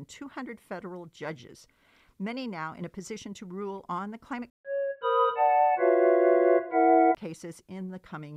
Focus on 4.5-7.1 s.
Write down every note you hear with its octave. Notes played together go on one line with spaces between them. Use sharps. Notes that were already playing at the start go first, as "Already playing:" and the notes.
C#5
A#4 C5 B5 D#6
D5 F#5 A5
F4 F#4 B4 C#5 E5 F5
E4 A#4 E5 F#5